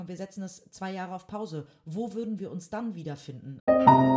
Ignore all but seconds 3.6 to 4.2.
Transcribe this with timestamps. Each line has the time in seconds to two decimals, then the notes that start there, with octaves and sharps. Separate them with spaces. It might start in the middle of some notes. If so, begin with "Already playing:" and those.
3.67 C4 D#5
3.86 C3 A#5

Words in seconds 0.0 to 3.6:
und wir setzen das zwei Jahre auf Pause? Wo würden wir uns dann wiederfinden?